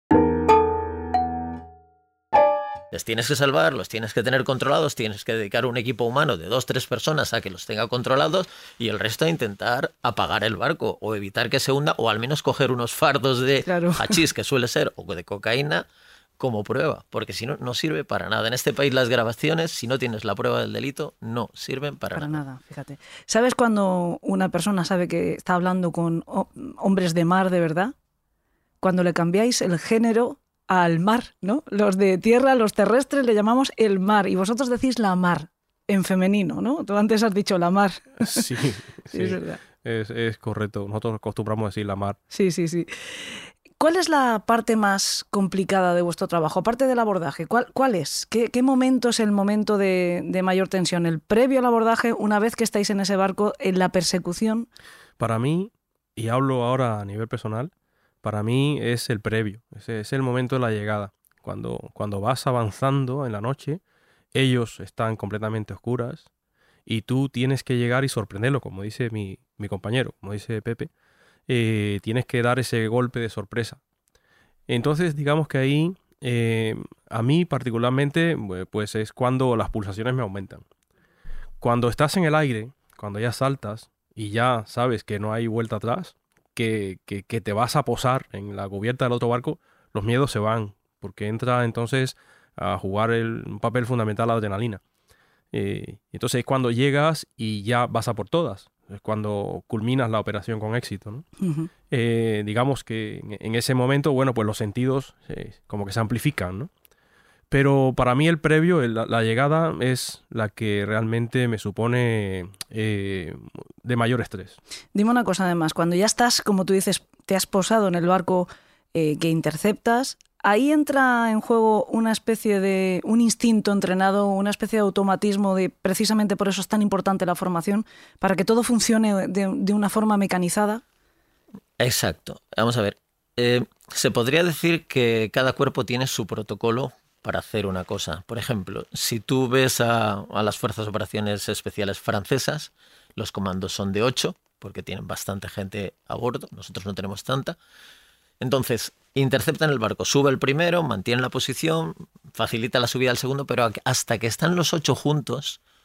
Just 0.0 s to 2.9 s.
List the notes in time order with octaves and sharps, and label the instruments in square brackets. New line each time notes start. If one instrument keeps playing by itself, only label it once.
[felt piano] E2 A#4 [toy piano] D#4
[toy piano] A4 A5 D#6
F#5
[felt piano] D5 G#5 A5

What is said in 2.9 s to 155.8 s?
Les tienes que salvar, los tienes que tener controlados, tienes que dedicar un equipo humano de dos, tres personas a que los tenga controlados y el resto a intentar apagar el barco o evitar que se hunda o al menos coger unos fardos de Claro. hachís, que suele ser, o de cocaína, como prueba, porque si no, no sirve para nada. En este país las grabaciones, si no tienes la prueba del delito, no sirven para, Para nada. nada, fíjate. ¿Sabes cuando una persona sabe que está hablando con ho- hombres de mar de verdad? Cuando le cambiáis el género al mar, ¿no? Los de tierra, los terrestres, le llamamos el mar y vosotros decís la mar en femenino, ¿no? Tú antes has dicho la mar. Sí, Sí, sí, es verdad. es, es correcto. Nosotros acostumbramos a decir la mar. Sí, sí, sí. ¿Cuál es la parte más complicada de vuestro trabajo? Aparte del abordaje, ¿cuál, es? ¿Qué, momento es el momento de, mayor tensión? ¿El previo al abordaje, una vez que estáis en ese barco, en la persecución? Para mí, y hablo ahora a nivel personal, para mí es el previo, es el momento de la llegada. Cuando, cuando vas avanzando en la noche, ellos están completamente oscuras y tú tienes que llegar y sorprenderlo, como dice mi, mi compañero, como dice Pepe, eh, tienes que dar ese golpe de sorpresa. Entonces, digamos que ahí, eh, a mí particularmente, pues es cuando las pulsaciones me aumentan. Cuando estás en el aire, cuando ya saltas y ya sabes que no hay vuelta atrás, que, que- que te vas a posar en la cubierta del otro barco, los miedos se van, porque entra entonces a jugar el, un papel fundamental la adrenalina. Eh, entonces es cuando llegas y ya vas a por todas, es cuando culminas la operación con éxito. eh, digamos que en, ese momento, bueno, pues los sentidos eh, como que se amplifican, ¿no? Pero para mí el previo, el- la, llegada, es la que realmente me supone eh, de mayor estrés. Dime una cosa además, cuando ya estás, como tú dices, te has posado en el barco que interceptas, ahí entra en juego una especie de, un instinto entrenado, una especie de automatismo de, precisamente por eso es tan importante la formación, para que todo funcione de, una forma mecanizada. Exacto. Vamos a ver. Eh, se podría decir que cada cuerpo tiene su protocolo para hacer una cosa. Por ejemplo, si tú ves a, las Fuerzas Operaciones Especiales francesas, los comandos son de 8, porque tienen bastante gente a bordo, nosotros no tenemos tanta. Entonces, interceptan el barco, sube el primero, mantiene la posición, facilita la subida al segundo, pero hasta que están los ocho juntos,